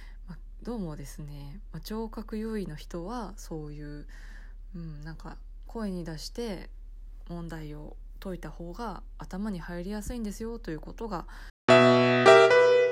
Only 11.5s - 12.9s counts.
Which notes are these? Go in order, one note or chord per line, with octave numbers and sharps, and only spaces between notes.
B2 E5
G4 A#4 E5
B4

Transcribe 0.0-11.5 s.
まあ、どうもですね、まあ、聴覚優位の人はそういう、うん、なんか声に出して問題を解いた方が頭に入りやすいんですよということが